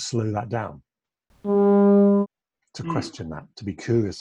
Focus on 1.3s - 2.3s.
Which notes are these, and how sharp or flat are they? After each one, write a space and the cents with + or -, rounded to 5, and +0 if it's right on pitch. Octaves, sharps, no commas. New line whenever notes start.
G3 +45